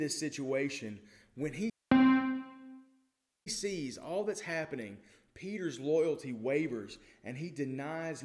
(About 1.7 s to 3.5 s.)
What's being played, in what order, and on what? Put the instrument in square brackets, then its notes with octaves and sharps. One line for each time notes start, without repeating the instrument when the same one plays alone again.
[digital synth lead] C4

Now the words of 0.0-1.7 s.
this situation, when he